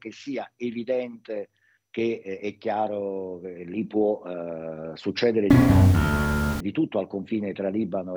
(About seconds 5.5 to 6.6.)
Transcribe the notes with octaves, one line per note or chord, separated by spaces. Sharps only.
B2 C#4
F#2
D2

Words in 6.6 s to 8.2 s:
di tutto al confine tra Libano